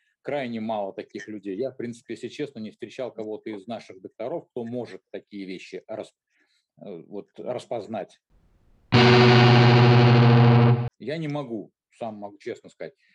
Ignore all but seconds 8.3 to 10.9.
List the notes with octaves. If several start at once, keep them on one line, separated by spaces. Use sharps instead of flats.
B2 A#3 F#4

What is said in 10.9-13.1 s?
Я не могу, сам могу честно сказать.